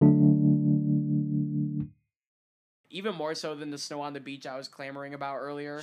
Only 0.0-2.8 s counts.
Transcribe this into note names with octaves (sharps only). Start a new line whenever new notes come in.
D3 F#3 A3 D4